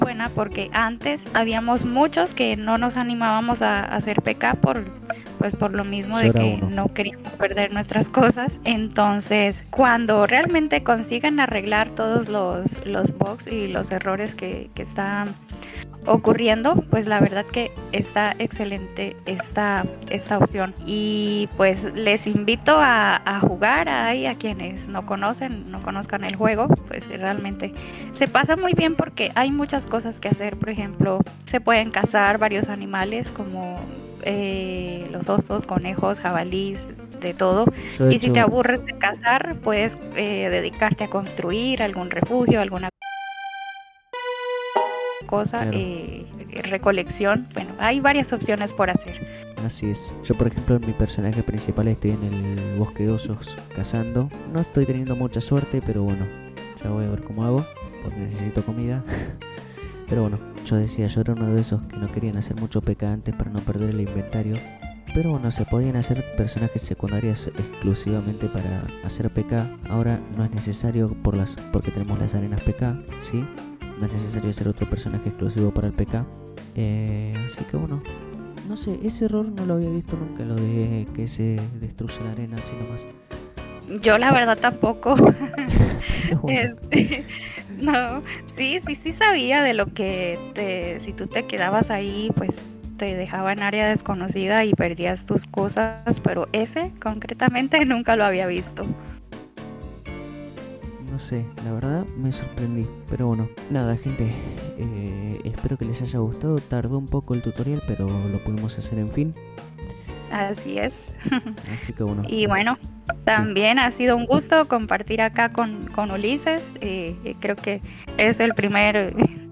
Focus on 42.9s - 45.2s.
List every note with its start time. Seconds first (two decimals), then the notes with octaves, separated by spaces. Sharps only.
43.02 G5
44.13 B4 B5
44.75 D#5 G#5 A#5